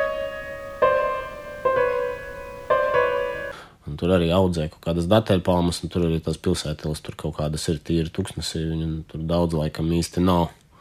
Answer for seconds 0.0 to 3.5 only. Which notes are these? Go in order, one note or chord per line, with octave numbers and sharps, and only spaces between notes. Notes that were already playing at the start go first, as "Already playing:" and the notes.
Already playing: C#5 D#5
C5 D5
C5
B4 C#5
C5 D5
B4 C#5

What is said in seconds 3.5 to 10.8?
Un tur arī audzē kaut kādas datelpalmas, un tur arī tās pilsētas, tur kaut kādas ir tīri tūkstnesī, un tur daudz laikam īsti nav.